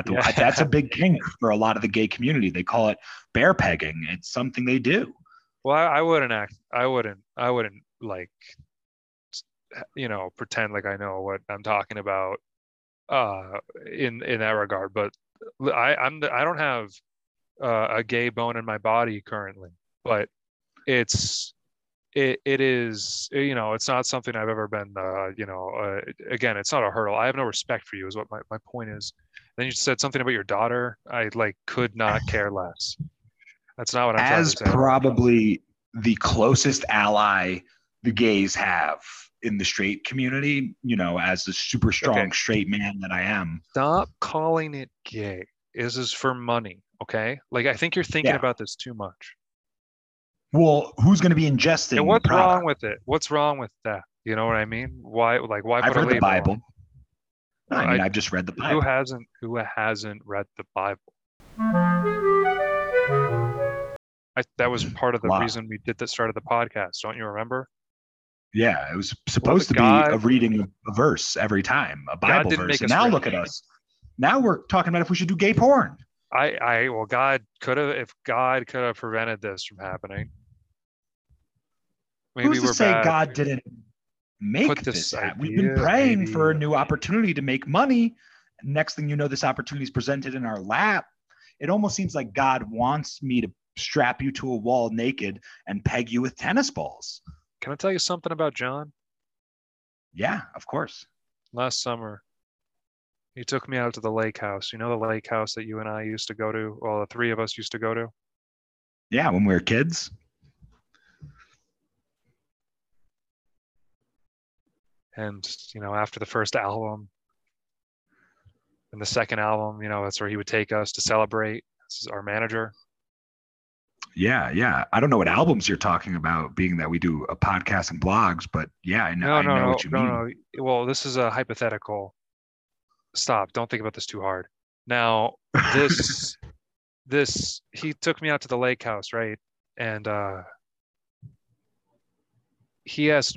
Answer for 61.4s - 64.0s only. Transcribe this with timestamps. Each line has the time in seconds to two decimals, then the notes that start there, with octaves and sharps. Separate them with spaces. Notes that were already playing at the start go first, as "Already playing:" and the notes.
61.57 A3
61.72 F3
62.04 G#4
62.21 G4
62.45 F#5
62.59 D5
62.92 B4
63.08 C#3
63.28 A#2
63.57 C#5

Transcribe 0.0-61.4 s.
the. Yeah. That's a big kink for a lot of the gay community. They call it bear pegging. It's something they do. Well, I, I wouldn't act. I wouldn't. I wouldn't like, you know, pretend like I know what I'm talking about, uh, in in that regard. But I I'm I don't have uh, a gay bone in my body currently, but it's it it is you know it's not something I've ever been uh, you know uh, again it's not a hurdle. I have no respect for you is what my my point is. Then you said something about your daughter. I like could not care less. That's not what I'm As trying to say. probably the closest ally the gays have in the straight community, you know, as the super strong Okay. straight man that I am. stop calling it gay. This is for money, okay? Like I think you're thinking Yeah. about this too much. Well, who's going to be ingesting? And what's wrong with it? What's wrong with that? You know what I mean? Why like why I've read the Bible. I mean, I- I've just read the Bible. Who hasn't who hasn't read the Bible?